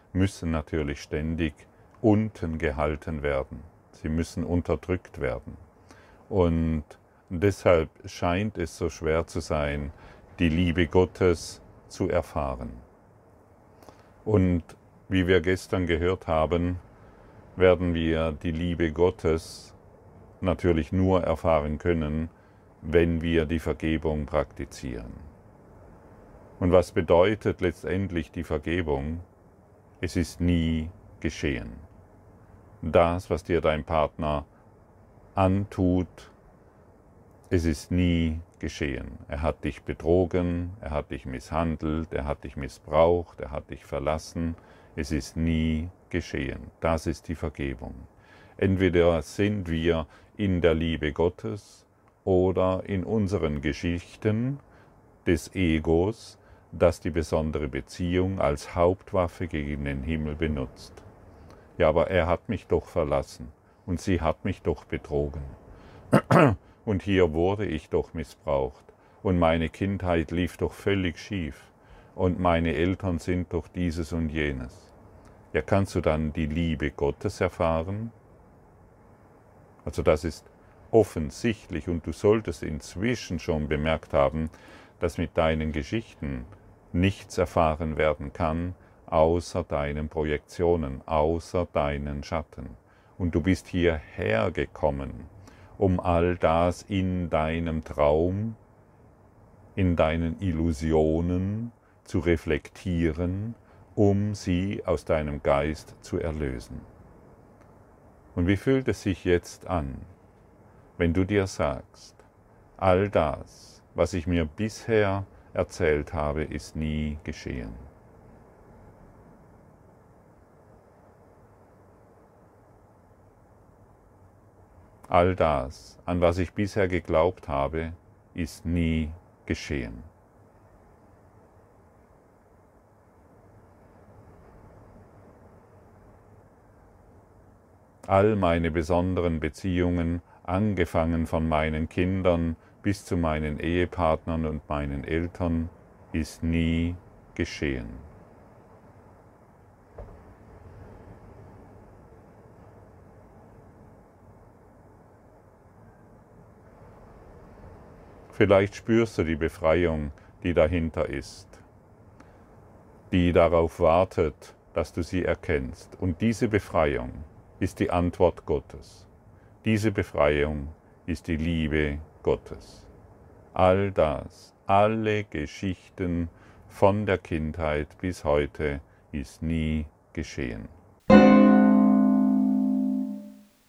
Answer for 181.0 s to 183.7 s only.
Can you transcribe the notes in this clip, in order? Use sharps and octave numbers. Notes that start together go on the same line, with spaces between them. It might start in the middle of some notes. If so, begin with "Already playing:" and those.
G#3 C4 D4 F#4 C5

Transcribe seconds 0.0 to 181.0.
müssen natürlich ständig unten gehalten werden. Sie müssen unterdrückt werden. Und deshalb scheint es so schwer zu sein, die Liebe Gottes zu erfahren. Und wie wir gestern gehört haben, werden wir die Liebe Gottes natürlich nur erfahren können, wenn wir die Vergebung praktizieren. Und was bedeutet letztendlich die Vergebung? Es ist nie geschehen. Das, was dir dein Partner antut, es ist nie geschehen. Er hat dich betrogen, er hat dich misshandelt, er hat dich missbraucht, er hat dich verlassen. Es ist nie geschehen. Das ist die Vergebung. Entweder sind wir in der Liebe Gottes oder in unseren Geschichten des Egos, das die besondere Beziehung als Hauptwaffe gegen den Himmel benutzt. Ja, aber er hat mich doch verlassen und sie hat mich doch betrogen. Und hier wurde ich doch missbraucht und meine Kindheit lief doch völlig schief und meine Eltern sind doch dieses und jenes. Ja, kannst du dann die Liebe Gottes erfahren? Also das ist offensichtlich und du solltest inzwischen schon bemerkt haben, dass mit deinen Geschichten nichts erfahren werden kann, außer deinen Projektionen, außer deinen Schatten. Und du bist hierher gekommen, um all das in deinem Traum, in deinen Illusionen zu reflektieren, um sie aus deinem Geist zu erlösen. Und wie fühlt es sich jetzt an, wenn du dir sagst, all das, was ich mir bisher erzählt habe, ist nie geschehen. All das, an was ich bisher geglaubt habe, ist nie geschehen. All meine besonderen Beziehungen, angefangen von meinen Kindern bis zu meinen Ehepartnern und meinen Eltern, ist nie geschehen. Vielleicht spürst du die Befreiung, die dahinter ist, die darauf wartet, dass du sie erkennst. Und diese Befreiung ist die Antwort Gottes. Diese Befreiung ist die Liebe Gottes. All das, alle Geschichten von der Kindheit bis heute ist nie geschehen.